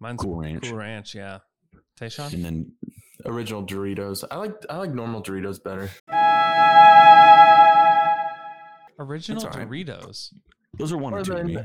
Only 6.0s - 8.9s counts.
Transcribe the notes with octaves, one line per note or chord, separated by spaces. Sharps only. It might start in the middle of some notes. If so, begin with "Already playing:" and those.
E5 G#5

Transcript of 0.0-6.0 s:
Mine's Cool Ranch. Cool Ranch. Yeah. Tayshawn? And then Original Doritos. I like I like normal Doritos better.